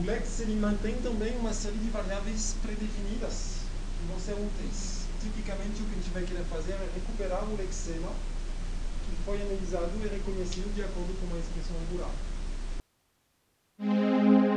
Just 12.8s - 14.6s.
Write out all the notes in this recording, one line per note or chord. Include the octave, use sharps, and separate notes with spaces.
G#3 C4